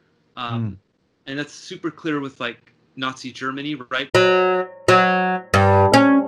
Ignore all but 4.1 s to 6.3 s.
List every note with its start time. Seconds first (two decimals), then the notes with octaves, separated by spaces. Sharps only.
4.15 F#3
4.88 F#3
5.54 G2
5.94 C#4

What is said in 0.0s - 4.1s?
um, and that's super clear with like Nazi Germany, right?